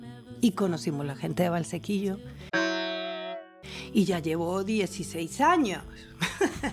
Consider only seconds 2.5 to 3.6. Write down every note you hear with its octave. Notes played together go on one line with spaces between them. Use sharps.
F#3 E4 E5 C6 G6 G#6